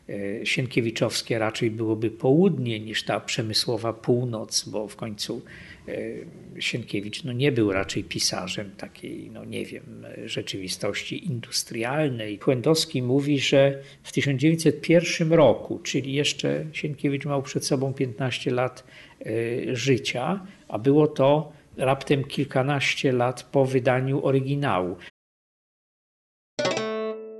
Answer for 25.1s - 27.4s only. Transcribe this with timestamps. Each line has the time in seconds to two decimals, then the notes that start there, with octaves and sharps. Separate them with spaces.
26.59 D4
26.65 F#3
26.71 E4
26.77 A3